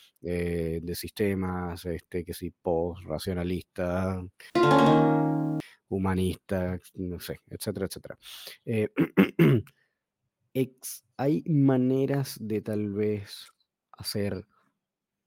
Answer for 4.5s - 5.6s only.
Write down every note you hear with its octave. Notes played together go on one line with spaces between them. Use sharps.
F4
D3
C#4
A#3
D#3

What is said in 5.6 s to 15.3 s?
humanista, no sé, etcétera, etcétera. hay maneras de tal vez hacer